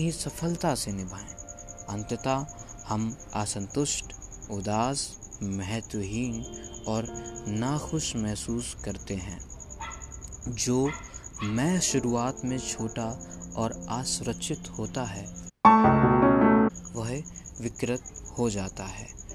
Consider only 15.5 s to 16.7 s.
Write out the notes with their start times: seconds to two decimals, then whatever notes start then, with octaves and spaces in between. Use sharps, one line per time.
15.65 A3 A5 C#6
15.84 C#2
16.03 B2
16.22 C#4
16.41 A3